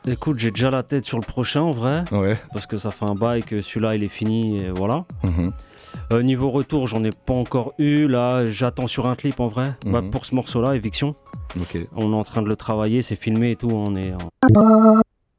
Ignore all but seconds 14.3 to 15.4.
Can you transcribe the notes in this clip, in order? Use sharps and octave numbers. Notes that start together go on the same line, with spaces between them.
C4
A2
G#3
A3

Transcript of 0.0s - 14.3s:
Écoute, j'ai déjà la tête sur le prochain, en vrai. Ouais. Parce que ça fait un bail que celui-là, il est fini, et voilà. Uh-huh. Euh, niveau retour, j'en ai pas encore eu. Là, j'attends sur un clip en vrai. Bah, mhm. pour ce morceau-là, Éviction. On est en train de le travailler, c'est filmé et tout. On est,